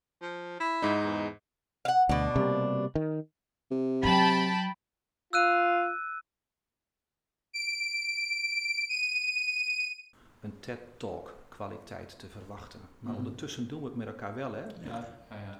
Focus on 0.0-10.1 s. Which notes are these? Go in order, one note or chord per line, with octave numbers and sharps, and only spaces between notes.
F3
E4
G#2 D#4
E2
F5 F#5
D2 B2 D4
C3 G3 A#3
D#3
C3
F#3 G5 A5 B5
F4 E6 F#6 D#7
D7
D#7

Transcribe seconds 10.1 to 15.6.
een TED-talk kwaliteit te verwachten. Maar Mhm. ondertussen doen we het met elkaar wel, hè? Ja, ja, ja.